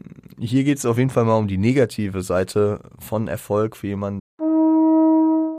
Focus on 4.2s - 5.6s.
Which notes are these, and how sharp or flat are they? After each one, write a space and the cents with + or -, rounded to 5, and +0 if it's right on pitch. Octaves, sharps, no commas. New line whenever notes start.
D#4 +40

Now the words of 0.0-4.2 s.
hier geht es auf jeden Fall mal um die negative Seite von Erfolg für jemanden,